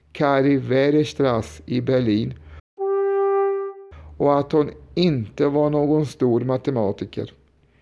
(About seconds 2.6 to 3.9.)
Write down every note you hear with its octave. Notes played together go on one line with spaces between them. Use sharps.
G4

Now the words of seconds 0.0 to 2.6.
Kari Werestrass i Berlin